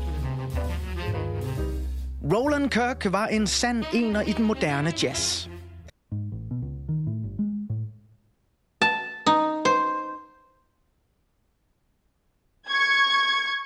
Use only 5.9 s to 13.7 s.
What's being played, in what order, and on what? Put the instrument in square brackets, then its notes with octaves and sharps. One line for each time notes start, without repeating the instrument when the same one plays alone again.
[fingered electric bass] G#2
A1
B2
C#2
D#3
A2
G1
G#3
A2
[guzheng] A5
D#4
C5
[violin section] C#6 G#6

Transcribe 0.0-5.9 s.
Roland Kirk var en sand ener i den moderne jazz.